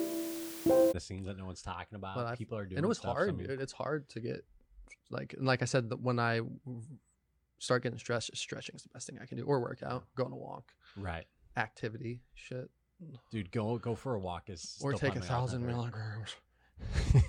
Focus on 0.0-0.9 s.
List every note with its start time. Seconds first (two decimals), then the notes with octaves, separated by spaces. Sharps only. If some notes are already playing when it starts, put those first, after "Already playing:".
Already playing: E4 G4 D5
0.66 E4 G4 C5 G5